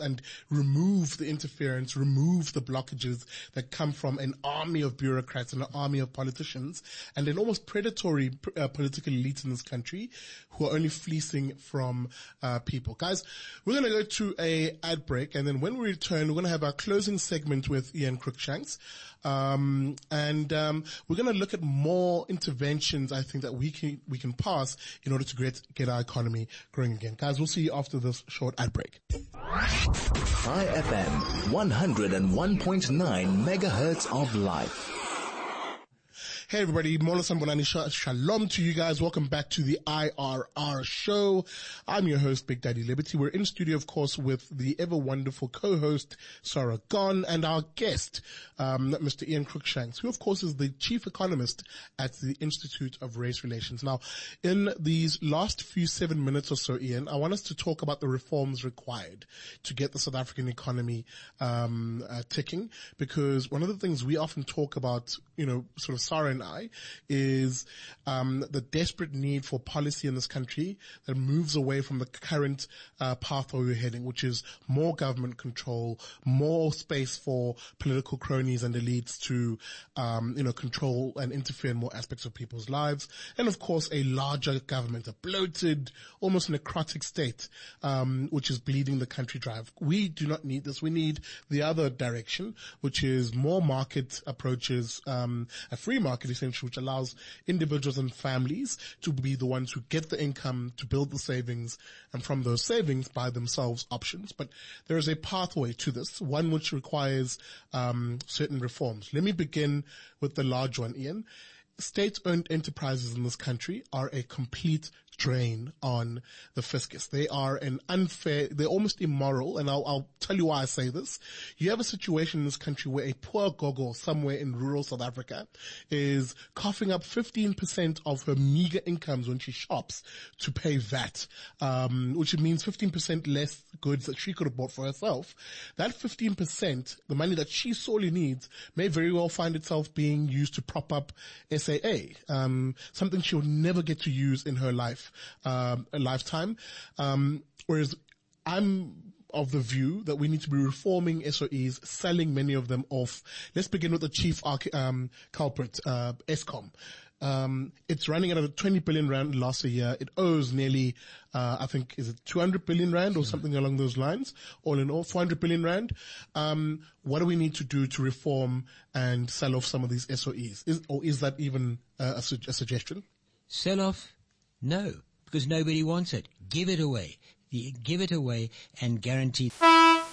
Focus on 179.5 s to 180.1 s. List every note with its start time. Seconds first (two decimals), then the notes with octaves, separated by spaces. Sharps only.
179.63 E4